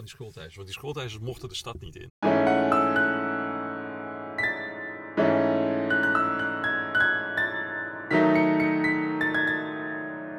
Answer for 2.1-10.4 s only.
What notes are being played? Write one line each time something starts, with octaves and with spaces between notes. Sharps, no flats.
G#2 E3 A3 C#4 G#5
F#5
E6
F#6
B6
A6
G#2 E3 A3 C#4
F#6
F#6
E6
F#6
G#6
F#6
G#6
A6
D#3 F#3 A3 D#4 B6
C#7
C#7
B6
A6
G#6
A6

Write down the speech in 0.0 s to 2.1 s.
die schuldeisers. Want die schuldeisers mochten de stad niet in